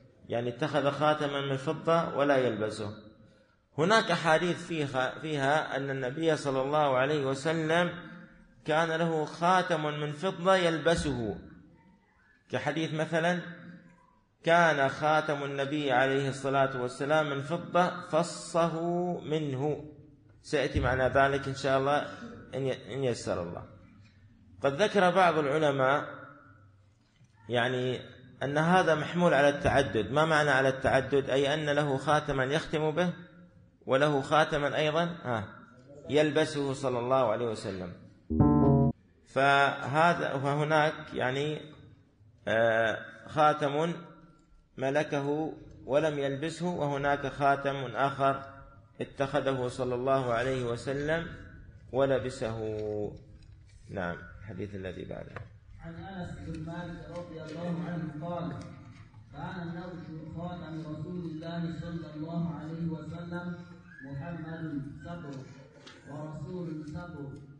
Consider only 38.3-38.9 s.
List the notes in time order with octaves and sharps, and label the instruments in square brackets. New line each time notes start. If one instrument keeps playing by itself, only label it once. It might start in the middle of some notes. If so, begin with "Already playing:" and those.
Already playing: [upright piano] D#2
[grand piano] D3
C#3